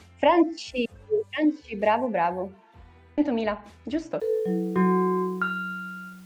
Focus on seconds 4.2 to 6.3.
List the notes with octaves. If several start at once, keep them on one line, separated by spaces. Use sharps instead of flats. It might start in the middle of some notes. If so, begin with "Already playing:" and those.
A4 B4
F#3 E4
F#3 F#4
F6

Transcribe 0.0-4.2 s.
Franci, Franci, bravo, bravo. 100.000, giusto?